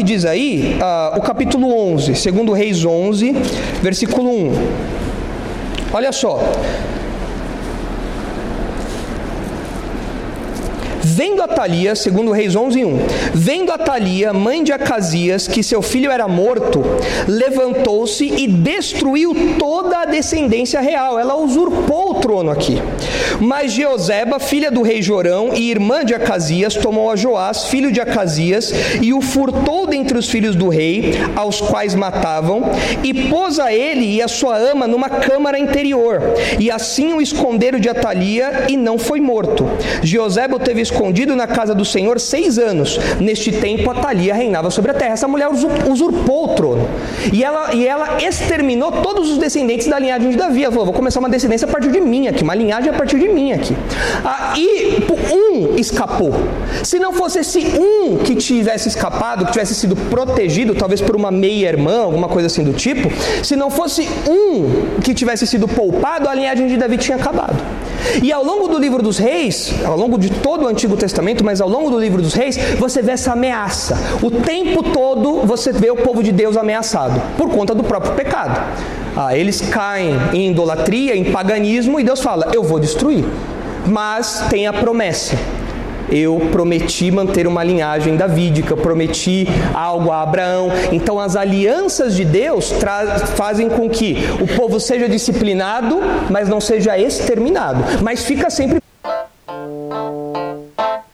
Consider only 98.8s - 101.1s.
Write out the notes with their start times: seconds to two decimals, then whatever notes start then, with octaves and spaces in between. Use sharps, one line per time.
99.04 D4 F4 C5 E5
99.48 D3 F3
99.91 A3 C4
100.35 F3
100.79 A3 C4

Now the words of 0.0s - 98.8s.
diz aí, ah, o capítulo 11, segundo Reis 11, versículo 1. Olha só. Vendo a Thalia, segundo Reis 11, 1, vendo a Thalia, mãe de Acasias, que seu filho era morto, levantou-se e destruiu toda a descendência real. Ela usurpou o trono aqui. Mas Jeoseba, filha do rei Jorão e irmã de Acasias, tomou a Joás, filho de Acasias, e o furtou dentre os filhos do rei, aos quais matavam, e pôs a ele e a sua ama numa câmara interior. E assim o esconderam de Atalia e não foi morto. Jeoseba teve escondido na casa do Senhor seis anos. Neste tempo, Atalia reinava sobre a terra. Essa mulher usurpou o trono. E ela, e ela exterminou todos os descendentes da linhagem de Davi. Ela falou: vou começar uma descendência a partir de mim aqui, uma linhagem a partir de mim aqui. Ah, e um escapou. Se não fosse esse um que tivesse escapado, que tivesse sido protegido, talvez por uma meia-irmã, alguma coisa assim do tipo, se não fosse um que tivesse sido poupado, a linhagem de Davi tinha acabado. E ao longo do livro dos reis, ao longo de todo o Antigo Testamento, mas ao longo do livro dos reis, você vê essa ameaça. O tempo todo você vê o povo de Deus ameaçado, por conta do próprio pecado. Ah, eles caem em idolatria, em paganismo, e Deus fala: Eu vou destruir. Mas tem a promessa eu prometi manter uma linhagem davídica, eu prometi algo a Abraão. Então as alianças de Deus fazem com que o povo seja disciplinado, mas não seja exterminado, mas fica sempre